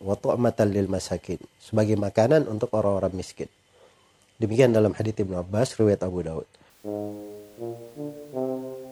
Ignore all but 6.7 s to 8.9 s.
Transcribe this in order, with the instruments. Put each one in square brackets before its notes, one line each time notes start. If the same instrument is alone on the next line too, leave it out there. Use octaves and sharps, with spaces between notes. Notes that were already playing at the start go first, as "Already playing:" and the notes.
[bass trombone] G#2
A#2
D3
C3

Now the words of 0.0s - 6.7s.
Waktu lil masakin sebagai makanan untuk orang-orang miskin. Demikian dalam hadits Ibnu Abbas riwayat Abu Daud.